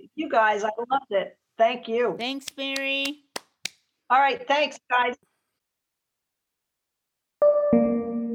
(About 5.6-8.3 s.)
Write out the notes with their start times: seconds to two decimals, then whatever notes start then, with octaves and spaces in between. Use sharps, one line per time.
7.42 D5
7.73 A#3